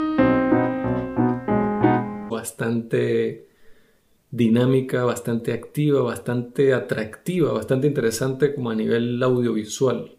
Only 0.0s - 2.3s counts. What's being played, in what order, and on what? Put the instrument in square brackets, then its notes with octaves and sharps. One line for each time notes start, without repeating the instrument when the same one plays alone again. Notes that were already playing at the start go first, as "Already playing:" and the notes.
Already playing: [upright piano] D#4
[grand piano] B1 [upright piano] C4
[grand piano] B2 B3 D#4
B1
B2 B3 D#4
[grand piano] B1 [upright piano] G#3
[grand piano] B2 B3 D#4